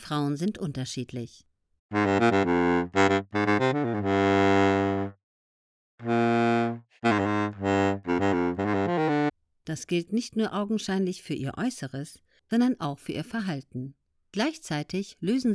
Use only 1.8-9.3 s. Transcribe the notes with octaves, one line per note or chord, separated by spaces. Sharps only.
G#2
G2
A#2
G2
F2
G2
G2
G#2
G#2
C3
D3
A#2
G#2
G2
A#2
A#2
G#2
G2
G#2
G2
F2
G2
F2
G2
G#2
G2
F3
D#3
D3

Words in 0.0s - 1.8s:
Frauen sind unterschiedlich.